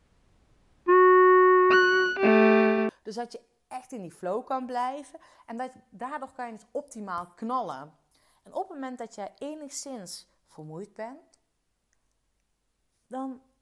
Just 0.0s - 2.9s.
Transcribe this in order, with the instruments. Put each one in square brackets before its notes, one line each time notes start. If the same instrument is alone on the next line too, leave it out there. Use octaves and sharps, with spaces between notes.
[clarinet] F#4
[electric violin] F#6
A3 G4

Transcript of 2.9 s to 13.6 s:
Dus dat je echt in die flow kan blijven. En dat, daardoor kan je het optimaal knallen. En op het moment dat jij enigszins vermoeid bent, dan